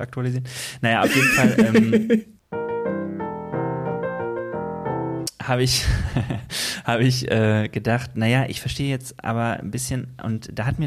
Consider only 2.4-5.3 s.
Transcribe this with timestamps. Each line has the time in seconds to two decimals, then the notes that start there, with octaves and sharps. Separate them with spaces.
2.52 A1 A#4
2.69 A#4
2.85 G2 E3 C5
3.20 E1 A4
3.53 E2 C3 E3 A#4
3.85 A#1 A#4
4.03 C5
4.19 A#2 A#4
4.36 C5
4.52 E1 A#4
4.85 E2 C3 E3 A4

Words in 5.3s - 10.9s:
habe ich, hab ich äh, gedacht, naja, ich verstehe jetzt aber ein bisschen, und da hat mir